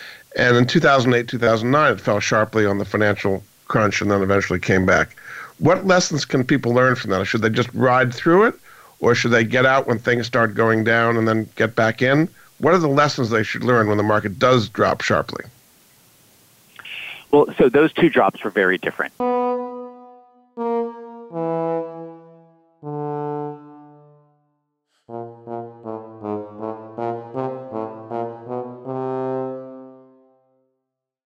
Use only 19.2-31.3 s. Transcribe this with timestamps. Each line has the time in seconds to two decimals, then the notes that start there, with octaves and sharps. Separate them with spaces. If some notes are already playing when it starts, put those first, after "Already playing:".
Already playing: B3
20.58 A#3
21.33 E3
22.84 D3
25.09 A#2
25.47 A#2
25.84 A2
26.22 G#2
26.59 A2
26.98 A#2
27.35 C3
27.72 A2
28.11 A#2
28.48 B2
28.86 C3